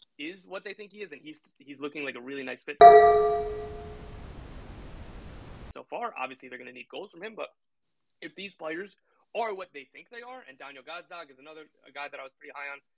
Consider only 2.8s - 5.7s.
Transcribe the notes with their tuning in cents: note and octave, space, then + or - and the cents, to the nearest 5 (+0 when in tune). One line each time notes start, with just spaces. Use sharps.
G#4 +30 F5 -10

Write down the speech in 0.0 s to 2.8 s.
is what they think he is, and he's he's looking like a really nice fit